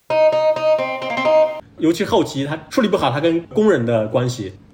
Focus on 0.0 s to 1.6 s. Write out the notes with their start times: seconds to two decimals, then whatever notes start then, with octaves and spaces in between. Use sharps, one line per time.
0.10 D#4
0.32 D#4
0.56 D#4
0.78 C4
1.02 C4
1.10 A#3
1.17 C4
1.25 D#4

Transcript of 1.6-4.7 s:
尤其后期他处理不好他跟工人的关系。